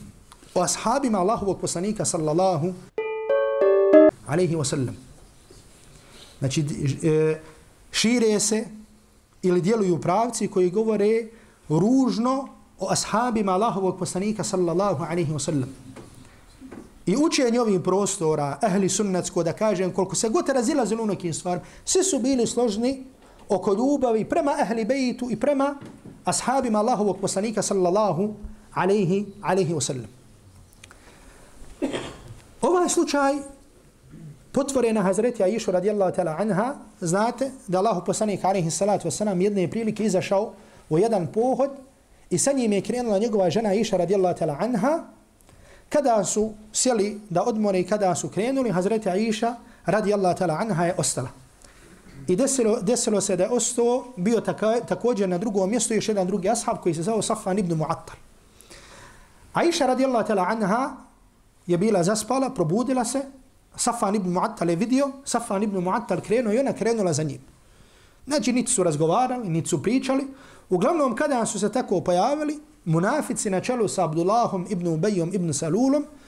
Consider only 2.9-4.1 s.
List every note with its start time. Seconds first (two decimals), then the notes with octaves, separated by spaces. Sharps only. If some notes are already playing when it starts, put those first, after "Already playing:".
2.98 A4
3.30 A4 C#5
3.61 G4 D5
3.93 D#4 D#5